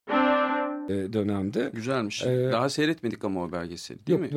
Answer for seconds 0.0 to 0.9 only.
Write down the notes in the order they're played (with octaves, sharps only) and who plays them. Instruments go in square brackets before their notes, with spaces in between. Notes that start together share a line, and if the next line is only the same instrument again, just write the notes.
[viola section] C4 D4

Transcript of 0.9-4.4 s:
dönemde. Güzelmiş. Ee, daha seyretmedik ama o belgeseli değil Yok mi?